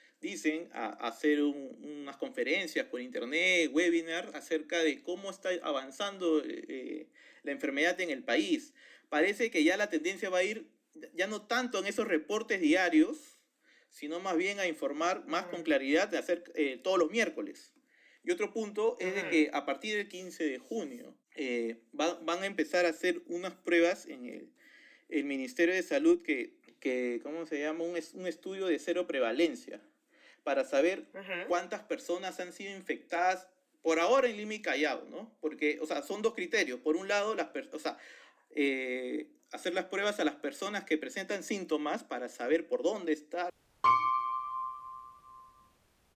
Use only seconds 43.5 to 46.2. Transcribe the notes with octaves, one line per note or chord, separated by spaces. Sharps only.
C6 D6 C#7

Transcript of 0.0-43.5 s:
dicen, a, hacer unas conferencias por internet, webinar, acerca de cómo está avanzando eh, la enfermedad en el país. Parece que ya la tendencia va a ir, ya no tanto en esos reportes diarios, sino más bien a informar más con claridad de hacer eh, todos los miércoles. Y otro punto es de que a partir del 15 de junio eh, van a empezar a hacer unas pruebas en el, el Ministerio de Salud que, que ¿cómo se llama? Un, un estudio de cero prevalencia para saber cuántas personas han sido infectadas por ahora en Lima y Callao, ¿no? Porque, o sea, son dos criterios. Por un lado, las o sea, eh, hacer las pruebas a las personas que presentan síntomas para saber por dónde está